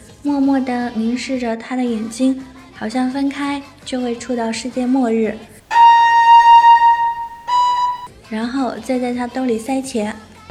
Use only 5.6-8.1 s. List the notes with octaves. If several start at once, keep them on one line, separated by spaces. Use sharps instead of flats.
A#5
B5